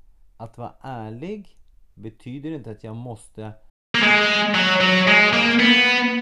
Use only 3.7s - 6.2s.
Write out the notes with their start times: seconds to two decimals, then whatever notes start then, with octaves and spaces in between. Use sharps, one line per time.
3.95 A#3
4.03 G#3
4.55 F#3
4.81 F#3
5.08 G#3
5.33 A#3
5.60 B3